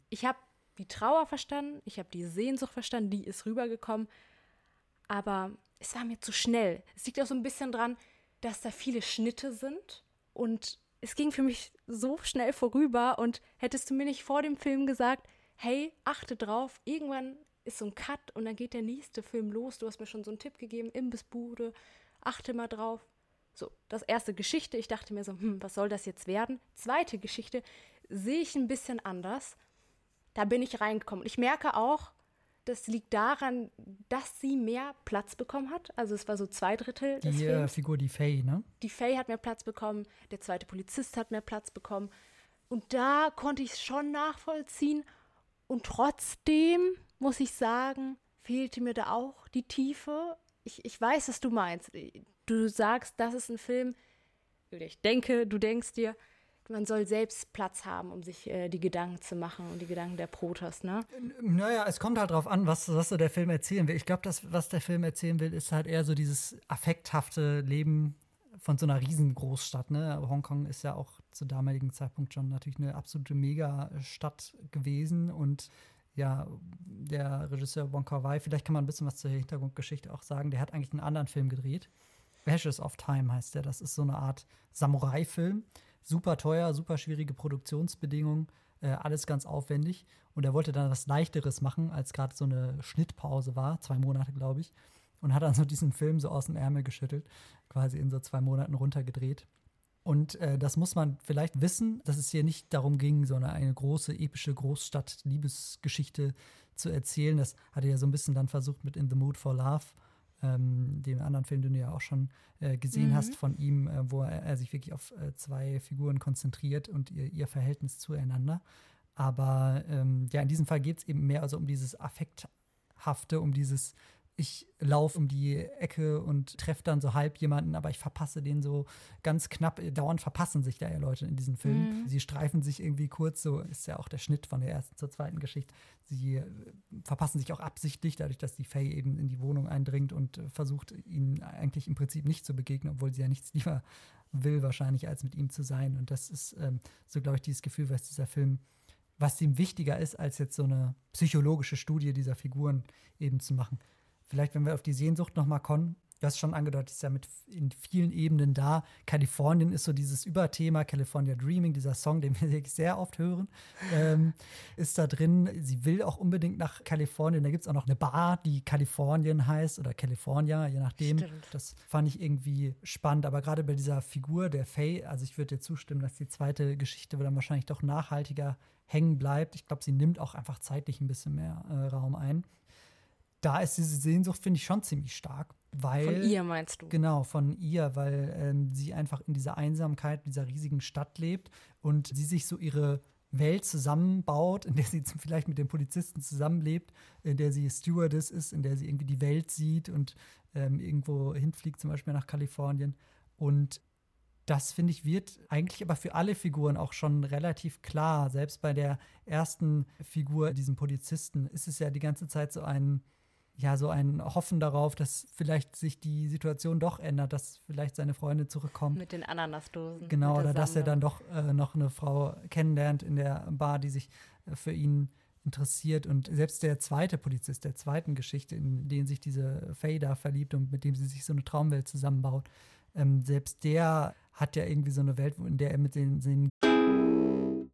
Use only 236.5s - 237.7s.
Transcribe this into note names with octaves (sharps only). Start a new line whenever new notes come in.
C4 E4 G#4
C2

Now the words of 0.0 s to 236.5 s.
Ich habe die Trauer verstanden, ich habe die Sehnsucht verstanden, die ist rübergekommen. Aber es war mir zu schnell. Es liegt auch so ein bisschen dran, dass da viele Schnitte sind und es ging für mich so schnell vorüber und hättest du mir nicht vor dem Film gesagt, hey, achte drauf, irgendwann ist so ein Cut und dann geht der nächste Film los. Du hast mir schon so einen Tipp gegeben, Imbissbude, achte mal drauf. So, das erste Geschichte, ich dachte mir so, hm, was soll das jetzt werden? Zweite Geschichte sehe ich ein bisschen anders. Da bin ich reingekommen. Ich merke auch, das liegt daran, dass sie mehr Platz bekommen hat. Also es war so zwei Drittel des die, äh, Films. Die Figur, die Faye, ne? Die Faye hat mehr Platz bekommen, der zweite Polizist hat mehr Platz bekommen. Und da konnte ich es schon nachvollziehen. Und trotzdem, muss ich sagen, fehlte mir da auch die Tiefe. Ich, ich weiß, was du meinst. Du sagst, das ist ein Film, ich denke, du denkst dir, man soll selbst Platz haben, um sich äh, die Gedanken zu machen und die Gedanken der Protas, ne? Naja, es kommt halt drauf an, was, was so der Film erzählen will. Ich glaube, das, was der Film erzählen will, ist halt eher so dieses affekthafte Leben von so einer Riesengroßstadt. Ne? Hongkong ist ja auch zu damaligen Zeitpunkt schon natürlich eine absolute Megastadt gewesen und ja, der Regisseur Wong Kar Wai, vielleicht kann man ein bisschen was zur Hintergrundgeschichte auch sagen, der hat eigentlich einen anderen Film gedreht. Ashes of Time heißt der. Das ist so eine Art Samurai-Film super teuer, super schwierige Produktionsbedingungen, äh, alles ganz aufwendig. Und er wollte dann was Leichteres machen, als gerade so eine Schnittpause war, zwei Monate, glaube ich. Und hat dann so diesen Film so aus dem Ärmel geschüttelt, quasi in so zwei Monaten runtergedreht. Und äh, das muss man vielleicht wissen, dass es hier nicht darum ging, so eine, eine große, epische Großstadt-Liebesgeschichte zu erzählen. Das hat er ja so ein bisschen dann versucht mit In the Mood for Love ähm, dem anderen Film, den du ja auch schon äh, gesehen mhm. hast von ihm, äh, wo er, er, sich wirklich auf äh, zwei Figuren konzentriert und ihr, ihr Verhältnis zueinander. Aber ähm, ja, in diesem Fall geht es eben mehr also um dieses Affekthafte, um dieses ich laufe um die Ecke und treffe dann so halb jemanden, aber ich verpasse den so ganz knapp. Dauernd verpassen sich da ja Leute in diesem Film. Mhm. Sie streifen sich irgendwie kurz, so ist ja auch der Schnitt von der ersten zur zweiten Geschichte. Sie äh, verpassen sich auch absichtlich, dadurch, dass die Faye eben in die Wohnung eindringt und äh, versucht, ihnen eigentlich im Prinzip nicht zu begegnen, obwohl sie ja nichts lieber will, wahrscheinlich, als mit ihm zu sein. Und das ist ähm, so, glaube ich, dieses Gefühl, was dieser Film was ihm wichtiger ist, als jetzt so eine psychologische Studie dieser Figuren eben zu machen. Vielleicht, wenn wir auf die Sehnsucht nochmal kommen, du hast schon angedeutet, ist ja mit in vielen Ebenen da. Kalifornien ist so dieses Überthema, California Dreaming, dieser Song, den wir wirklich sehr oft hören, ähm, ist da drin. Sie will auch unbedingt nach Kalifornien. Da gibt es auch noch eine Bar, die Kalifornien heißt oder California, je nachdem. Stimmt. Das fand ich irgendwie spannend. Aber gerade bei dieser Figur der Faye, also ich würde dir zustimmen, dass die zweite Geschichte dann wahrscheinlich doch nachhaltiger hängen bleibt. Ich glaube, sie nimmt auch einfach zeitlich ein bisschen mehr äh, Raum ein da ist diese Sehnsucht, finde ich, schon ziemlich stark. Weil, von ihr meinst du? Genau, von ihr, weil ähm, sie einfach in dieser Einsamkeit dieser riesigen Stadt lebt und sie sich so ihre Welt zusammenbaut, in der sie vielleicht mit dem Polizisten zusammenlebt, in der sie Stewardess ist, in der sie irgendwie die Welt sieht und ähm, irgendwo hinfliegt, zum Beispiel nach Kalifornien. Und das, finde ich, wird eigentlich aber für alle Figuren auch schon relativ klar. Selbst bei der ersten Figur, diesem Polizisten, ist es ja die ganze Zeit so ein ja, so ein Hoffen darauf, dass vielleicht sich die Situation doch ändert, dass vielleicht seine Freundin zurückkommt. Mit den Ananasdosen. Genau, oder dass er dann doch äh, noch eine Frau kennenlernt in der Bar, die sich äh, für ihn interessiert. Und selbst der zweite Polizist der zweiten Geschichte, in den sich diese Faye da verliebt und mit dem sie sich so eine Traumwelt zusammenbaut, ähm, selbst der hat ja irgendwie so eine Welt, in der er mit den, den